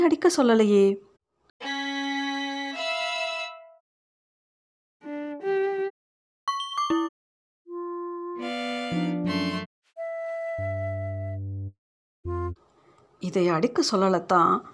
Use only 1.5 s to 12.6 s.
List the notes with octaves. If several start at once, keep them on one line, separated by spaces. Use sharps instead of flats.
C#4 B6
E5 F5 B5 E6
D4
G4
C#6
G7
D6
E4
F4
B3 D5 F5
F3 D4 D#4
F#2 F#3 A3 C#4 C6
E5
G2
F2 F4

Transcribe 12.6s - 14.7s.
இதை அடிக்க சொல்லலைத்தான்.